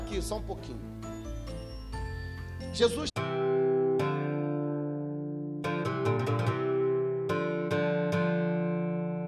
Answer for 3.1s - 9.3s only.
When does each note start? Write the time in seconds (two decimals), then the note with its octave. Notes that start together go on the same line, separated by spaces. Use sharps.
3.16 C3 E3
3.99 D3 F3
5.64 D3 F3
5.85 C3 E3
6.05 A#2 D3
6.19 C3
6.26 A#2 D3
6.39 F3
6.47 C3 E3
7.29 D3 F3
7.71 D3 F3
8.12 D3 F3